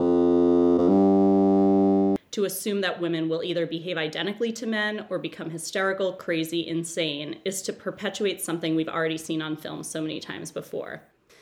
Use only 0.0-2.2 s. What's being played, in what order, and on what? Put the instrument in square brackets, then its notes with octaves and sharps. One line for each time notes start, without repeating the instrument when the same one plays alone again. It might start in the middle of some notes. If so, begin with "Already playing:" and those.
Already playing: [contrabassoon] F2
F2
G2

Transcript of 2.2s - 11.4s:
to assume that women will either behave identically to men or become hysterical, crazy, insane is to perpetuate something we've already seen on film so many times before.